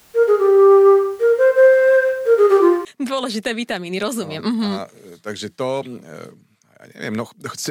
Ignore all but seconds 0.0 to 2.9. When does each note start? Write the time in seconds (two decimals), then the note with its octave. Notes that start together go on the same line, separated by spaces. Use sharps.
0.15 A#4
0.27 G#4
0.39 G4
1.20 A#4
1.38 C5
1.56 C5
2.26 A#4
2.38 G#4
2.49 G4
2.61 F4